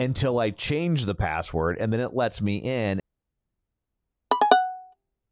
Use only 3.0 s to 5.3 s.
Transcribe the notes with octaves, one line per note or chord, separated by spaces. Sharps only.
B5
G#5
F#5